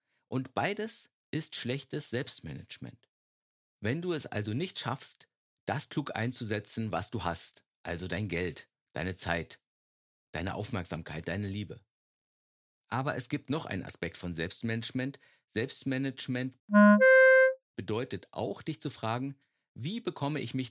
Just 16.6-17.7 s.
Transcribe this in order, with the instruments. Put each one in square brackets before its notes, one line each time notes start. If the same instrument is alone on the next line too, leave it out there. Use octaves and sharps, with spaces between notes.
[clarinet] G#3
C5